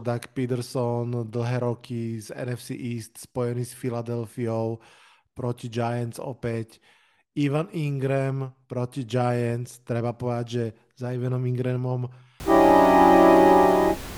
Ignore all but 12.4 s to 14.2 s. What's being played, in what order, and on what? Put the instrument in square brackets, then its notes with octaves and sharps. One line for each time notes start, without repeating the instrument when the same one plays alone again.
[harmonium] F#3 C#4 D4 E4 G4 D#5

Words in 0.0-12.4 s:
Doug Peterson, dlhé roky z NFC East spojený s Filadelfiou proti Giants opäť. Ivan Ingram proti Giants. Treba povedať, že za Ivanom Ingramom